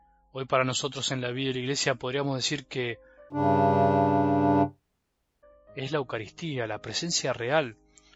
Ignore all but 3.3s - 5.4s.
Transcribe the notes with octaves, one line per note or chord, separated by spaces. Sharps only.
G2 C#3 D4